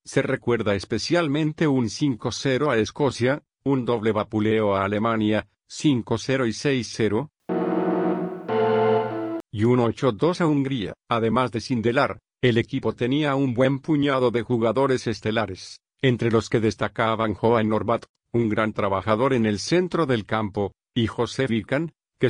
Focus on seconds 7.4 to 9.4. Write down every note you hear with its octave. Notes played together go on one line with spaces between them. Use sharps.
F3 F#3 A#3 D#4 E4 F#4
A#2 A3 A4 C5 F5 F#5
E4